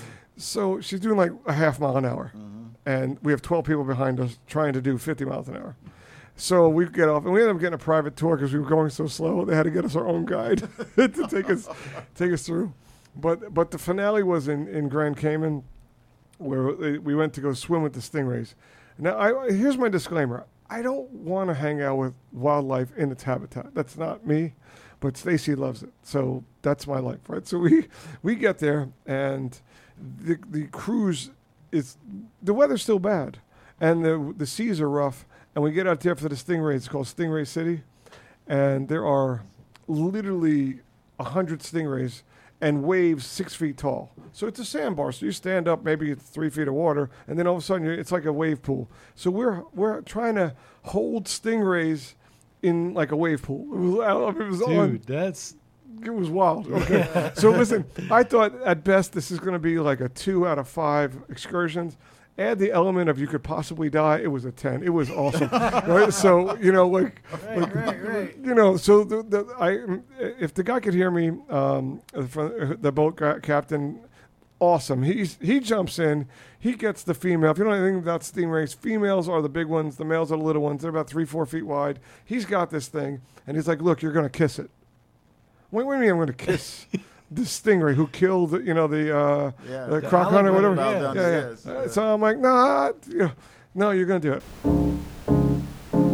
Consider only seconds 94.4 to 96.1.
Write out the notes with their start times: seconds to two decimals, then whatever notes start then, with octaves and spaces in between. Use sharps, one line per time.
94.64 C#2 C#3 F3 G#3 D4
95.28 C#2 C#3 F3 G#3 D4
95.93 C#3 F3 G#3 D4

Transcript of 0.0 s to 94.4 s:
so she's doing like a half mile an hour, and we have twelve people behind us trying to do fifty miles an hour. So we get off, and we ended up getting a private tour because we were going so slow. They had to get us our own guide to take us take us through. But but the finale was in, in Grand Cayman, where we went to go swim with the stingrays. Now I here's my disclaimer: I don't want to hang out with wildlife in its habitat. That's not me. But Stacy loves it, so that's my life, right? So we we get there, and the the cruise is the weather's still bad, and the the seas are rough, and we get out there for the stingrays. It's called Stingray City, and there are literally hundred stingrays and waves six feet tall. So it's a sandbar. So you stand up, maybe it's three feet of water, and then all of a sudden you're, it's like a wave pool. So we're we're trying to hold stingrays in like a wave pool. It was, I don't know if it was on Dude, that's it was wild. Okay. so listen, I thought at best this is going to be like a two out of five excursions. Add the element of you could possibly die. It was a ten. It was awesome, right? So you know, like, like you know, so the, the I if the guy could hear me, um, the boat captain, awesome. He's he jumps in. He gets the female. If you don't know anything about stingrays, females are the big ones. The males are the little ones. They're about three, four feet wide. He's got this thing, and he's like, "Look, you're going to kiss it." Wait, wait a minute! I'm going to kiss the stingray who killed, you know, the uh, Yeah. the The croc hunter, alligator, whatever. yeah. yeah, Downstairs, Uh, yeah. So I'm like, nah, you know, no, you're going to do it.